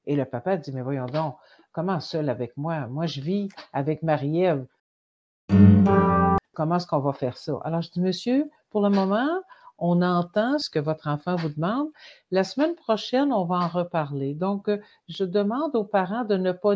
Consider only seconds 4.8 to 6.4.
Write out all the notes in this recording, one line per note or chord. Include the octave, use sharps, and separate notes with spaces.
G2 F#3 G#3
F2 G3 G4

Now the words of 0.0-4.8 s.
Et le papa dit, mais voyons donc, comment seul avec moi? Moi, je vis avec Marie-Ève.